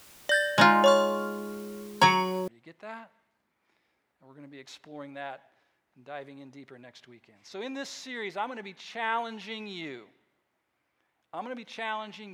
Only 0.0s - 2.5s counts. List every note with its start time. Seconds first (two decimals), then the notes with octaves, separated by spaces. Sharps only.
0.29 D5 G6 A6
0.58 G#3 D#4 F4
0.84 C#5 C#6 F6
2.01 F#3 C#5 A#5